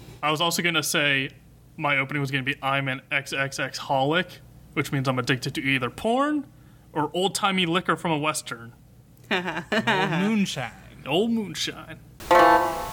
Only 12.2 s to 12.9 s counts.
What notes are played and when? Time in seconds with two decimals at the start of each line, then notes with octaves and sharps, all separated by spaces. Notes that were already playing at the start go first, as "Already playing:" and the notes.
12.31 F3
12.35 A3
12.39 E3